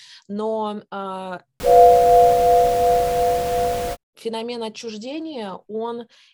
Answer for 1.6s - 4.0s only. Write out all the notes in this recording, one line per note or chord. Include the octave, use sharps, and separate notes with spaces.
B4 C#5 F5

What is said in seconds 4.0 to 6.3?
феномен отчуждения, он